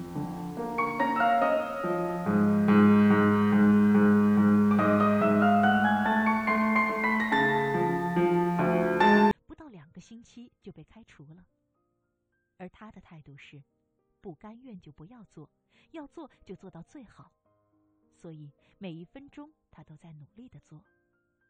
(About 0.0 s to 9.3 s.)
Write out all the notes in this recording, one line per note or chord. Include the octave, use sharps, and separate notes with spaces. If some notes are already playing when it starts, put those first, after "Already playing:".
Already playing: F2
D3
A#3
C#6 C#7
C#4 A#5 A#6
E6
F5 F6
C#4 D#5 D#6
F3
G#2
G#2
G#2
G#2
G#2
G#2
D6
G#2 D#5 D#6
D#5 D#6
G#2 E5 E6
F5 F6
A3 F#5 F#6
G#5 G#6
A3 A5 A6
C#6 C#7
A3 C6 C7
C6 C7
A3
B5 B6
A#6
C#3 A5 A6
F3
F3
D2
G#3 A5 A6